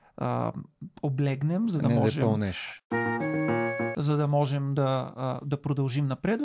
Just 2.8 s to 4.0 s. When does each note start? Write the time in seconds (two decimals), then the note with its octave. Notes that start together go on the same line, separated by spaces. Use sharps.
2.91 A#2 A#4
3.06 A#2
3.20 D#3 C#5
3.34 D#3
3.48 A#2
3.79 A#2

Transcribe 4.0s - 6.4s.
за да, можем да, а, да продължим напред.